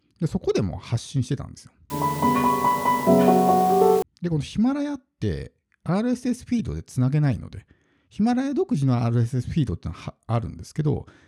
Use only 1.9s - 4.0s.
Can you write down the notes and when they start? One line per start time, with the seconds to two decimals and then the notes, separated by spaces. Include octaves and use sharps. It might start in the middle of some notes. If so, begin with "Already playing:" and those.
Already playing: E2 D3 A3 A5 B5
2.02 B5
2.22 C#3 G3 B3 B5
2.35 C#6
2.44 B5
2.64 B5
2.85 B5
3.06 C#3 F#3 B3 E5
3.28 F#4
3.49 F#4
3.70 G4
3.81 A4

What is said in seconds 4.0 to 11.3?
で、このヒマラヤって RSS フィードでつなげないので、ヒマラヤ独自の RSS フィードってのはあるんですけど、